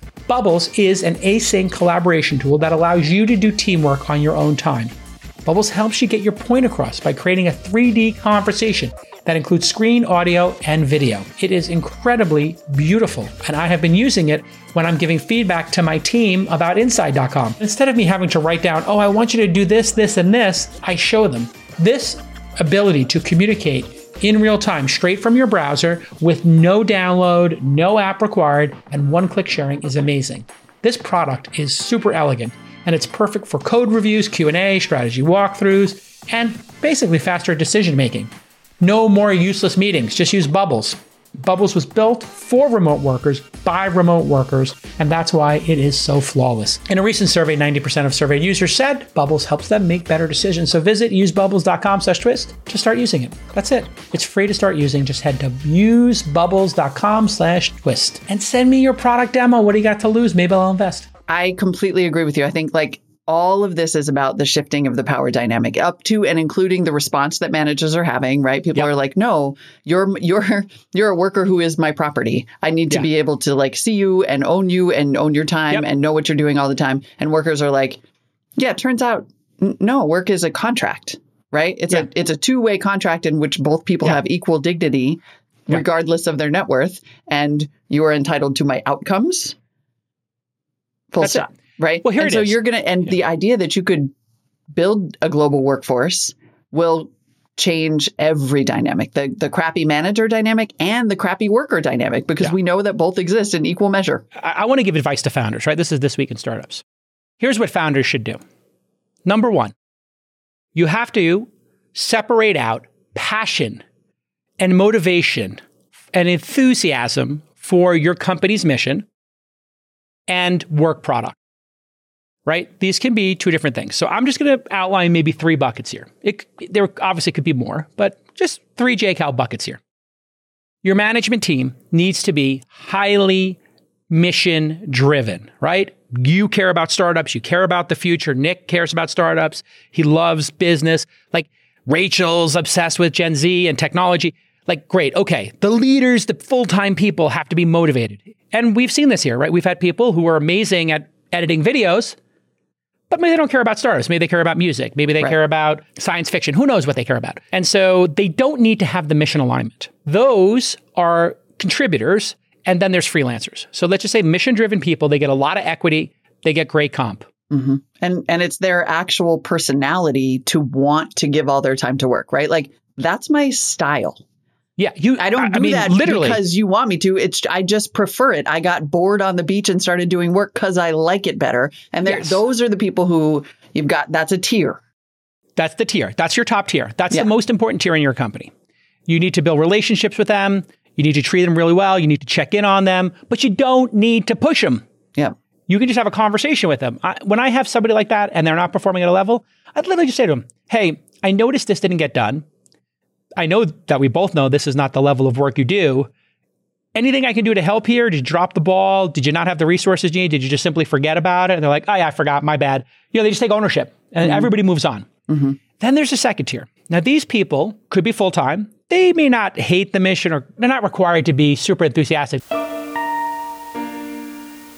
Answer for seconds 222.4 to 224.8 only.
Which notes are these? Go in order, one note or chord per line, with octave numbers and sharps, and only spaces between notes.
D4 A#4 E5 D6
A#5
A#3 D4